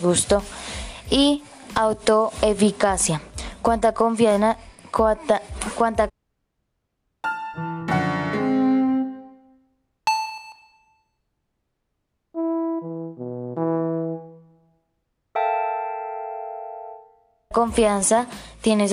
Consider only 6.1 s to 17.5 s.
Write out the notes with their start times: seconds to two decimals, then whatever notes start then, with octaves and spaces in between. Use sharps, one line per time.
7.24 A5 F6
7.55 E3
7.88 F#2 D3 F3 F#5
8.33 G#3 C4
10.07 A5
12.36 E4
12.82 E3
13.17 B2
13.56 E3
15.35 A4 A#4 E5 F5 G5 A5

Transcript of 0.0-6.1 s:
gusto. Y autoeficacia, cuánta confianza, cuánta